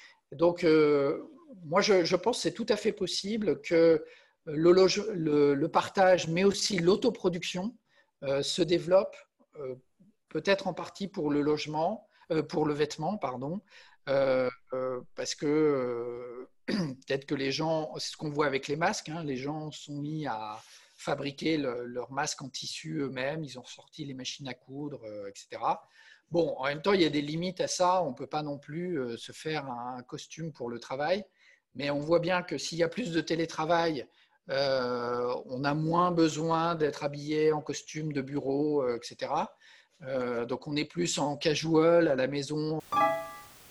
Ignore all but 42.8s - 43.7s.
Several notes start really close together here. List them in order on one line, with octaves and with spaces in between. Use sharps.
D6 G#5 E5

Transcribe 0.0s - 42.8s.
Donc, moi, je, je, pense que c'est tout à fait possible que le, partage, mais aussi l'autoproduction, se développe, peut-être en partie pour le logement, pour le vêtement, pardon, parce que peut-être que les gens, c'est ce qu'on voit avec les masques, hein, les gens sont mis à fabriquer leurs masques en tissu eux-mêmes, ils ont sorti les machines à coudre, euh, etc. Bon, en même temps, il y a des limites à ça, on ne peut pas non plus euh, se faire un costume pour le travail, mais on voit bien que s'il y a plus de télétravail, euh, on a moins besoin d'être habillé en costume de bureau, etc. Euh, donc on est plus en casual à la maison,